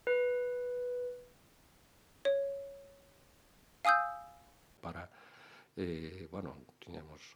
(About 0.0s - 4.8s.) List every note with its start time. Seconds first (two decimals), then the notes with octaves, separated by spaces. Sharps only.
0.07 B4
2.25 C#5
3.85 F5 G#5 D#6 E6 G6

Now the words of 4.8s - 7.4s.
para eh, bueno, tiñamos